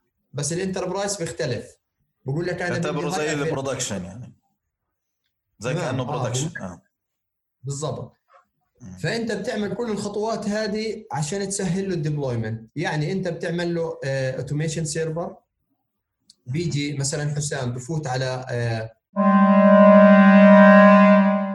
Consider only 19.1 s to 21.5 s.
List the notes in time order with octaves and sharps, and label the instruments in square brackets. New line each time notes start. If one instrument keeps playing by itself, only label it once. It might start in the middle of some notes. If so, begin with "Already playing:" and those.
[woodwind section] G3 G#3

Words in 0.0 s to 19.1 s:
بس ال enterprise بيختلف. بقول لك أنا تعتبره زي ال production يعني. زي كأنه production آه. آه. بالضبط. فأنت بتعمل كل الخطوات هذه عشان تسهل له ال deployment. يعني أنت بتعمل له automation server بيجي مثلا حسام بفوت على آه